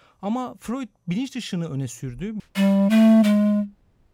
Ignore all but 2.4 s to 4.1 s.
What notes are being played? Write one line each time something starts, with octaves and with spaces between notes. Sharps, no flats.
G3
A3
G#3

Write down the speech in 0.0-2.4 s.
Ama Freud bilinç dışını öne sürdü.